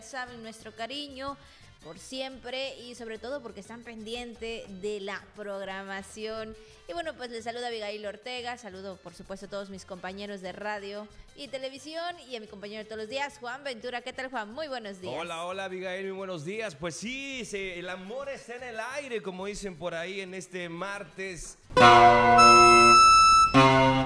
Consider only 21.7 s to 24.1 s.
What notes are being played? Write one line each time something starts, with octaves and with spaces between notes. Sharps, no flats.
A#2 B4
E6
C3